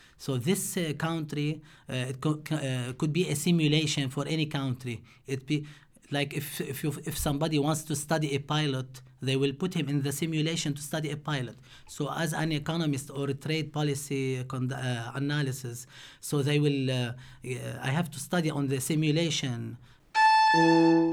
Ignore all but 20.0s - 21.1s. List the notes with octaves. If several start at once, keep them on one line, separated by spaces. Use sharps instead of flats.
A5
E3